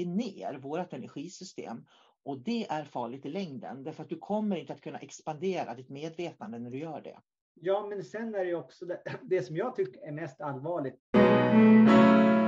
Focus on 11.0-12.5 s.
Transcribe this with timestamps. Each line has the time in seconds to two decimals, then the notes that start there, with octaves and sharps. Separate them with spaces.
11.14 B2 F#3 G#3 B3 D#4
11.50 A3
11.86 C#3 F#3 A3 C#4 E4